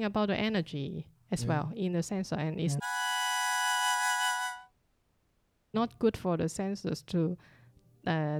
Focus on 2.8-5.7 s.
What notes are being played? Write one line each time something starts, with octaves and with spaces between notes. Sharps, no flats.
F#5 G#5 B5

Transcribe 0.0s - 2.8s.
about the energy as Yeah. well in the sensor, and it's Yeah.